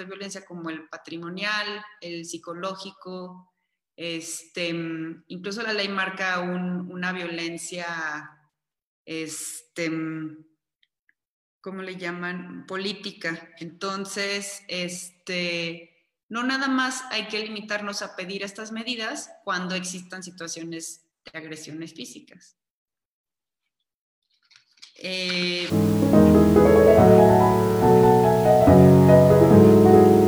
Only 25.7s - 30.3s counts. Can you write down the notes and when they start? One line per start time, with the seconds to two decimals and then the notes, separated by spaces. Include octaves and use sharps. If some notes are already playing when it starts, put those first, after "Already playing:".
Already playing: G#2 E3 A3 C#4
26.02 C#4
26.13 E2 D#3 G#3 D#4
26.34 E4 G#4
26.56 G#4 B4
26.65 A4 C#5
26.76 A4 C#5
26.87 C#5 E5
26.97 A2 F#3 A3 D#5 F#5
27.08 D#5 F#5
27.18 E5 G#5
27.29 F#5 A5
27.40 G#5 B5
27.81 B2 F#3 A3 F#5 A5
28.03 F#5 A5
28.24 E5 G#5
28.45 D#5 F#5
28.60 E5
28.67 F#2 C#3 F#3 B4 D#5
29.09 B4 D#5
29.30 G#4 B4
29.41 E4 G#4
29.51 G#2 F#3 A3
29.85 F#4
29.93 E4 G#4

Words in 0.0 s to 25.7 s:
de violencia como el patrimonial, el psicológico, este, incluso la ley marca una violencia este, ¿cómo le llaman? Política. Entonces, no nada más hay que limitarnos a pedir estas medidas cuando existan situaciones de agresiones físicas. Eh,